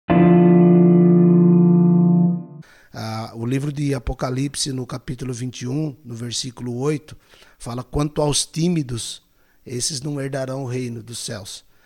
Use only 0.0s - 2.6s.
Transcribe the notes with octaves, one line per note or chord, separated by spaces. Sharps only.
D3 F3 B3 D4 E4 F4